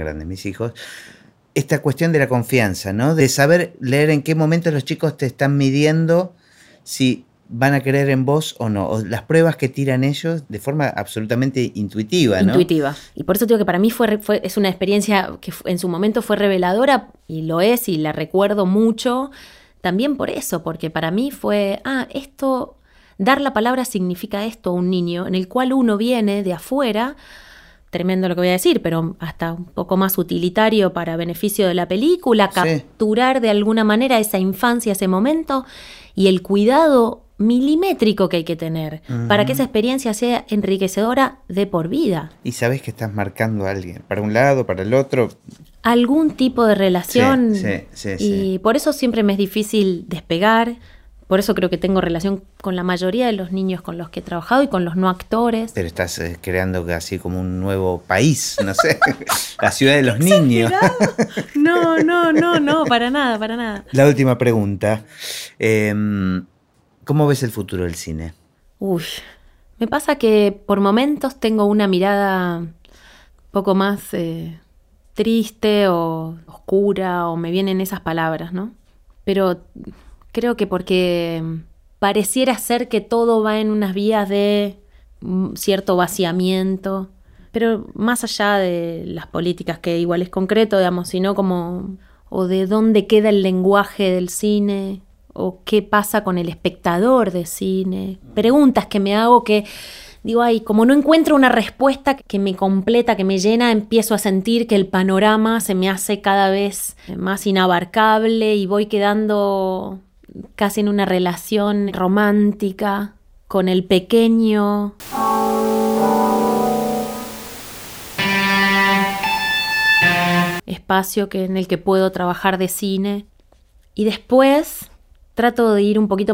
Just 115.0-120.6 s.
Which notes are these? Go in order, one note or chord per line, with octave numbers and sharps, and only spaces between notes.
A3 C4 C#4 G4
D#3 G3 B3 D4
D#4 F#5
G3
A5
F3